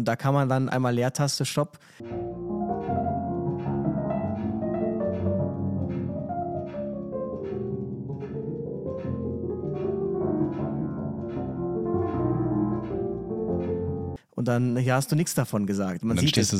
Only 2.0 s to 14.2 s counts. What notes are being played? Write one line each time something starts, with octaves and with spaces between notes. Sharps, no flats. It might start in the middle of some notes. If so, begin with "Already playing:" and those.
Already playing: A#2
A#1
F3
G#3
F5
D#2 F#5
F1 F5
E5
C#3 F5
F3
C#3
C#2
E3 E5
D#5
G#3
E5
A2
A1
F3 D#5
E5
A3 D#5
F#2 D5
G1
D5
C#3 D#5
G1
F2
F1
D5
C#3 D#5
F5
F3
E5
C#3 D#5
C#2 D5
F3 C#5
A3 C5
D#2 G#4
G4
E1 F#4
G4
C#3
F#3
C#3 G#4
G#4
D2
A4
E3 A#4
G3 B4
E2 C5
C5
F1
A#4
B2 G#4
F#3
G#4
D3 G4
F#4
D2 G4
F3 G4
F#4
D2
D#4
C#3 E4
D2
E3
D2
A#2
C2
F3
A3
F4
A2 F#4
F4
E4
B1
D#4
E3 E4
D#4
G#3
E4
A#2 E4
A#1 G4
F3
A3
A4
F2 G#4
F#1 A4
C#3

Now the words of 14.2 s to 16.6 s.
und dann, hier hast du nichts davon gesagt. Man Und dann stehst es.